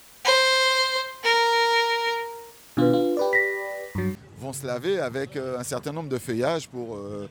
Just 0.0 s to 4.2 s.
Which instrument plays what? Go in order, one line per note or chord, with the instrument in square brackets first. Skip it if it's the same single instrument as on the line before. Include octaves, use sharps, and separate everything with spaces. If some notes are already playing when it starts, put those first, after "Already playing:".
[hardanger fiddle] C5
A#4
[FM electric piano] B2 D#3 F4 [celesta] D4 B4
[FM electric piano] F4
G4 B4 D5
[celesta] A#6 B6
[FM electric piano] G2 F#3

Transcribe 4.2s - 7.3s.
vont se laver avec euh, un certain nombre de feuillages pour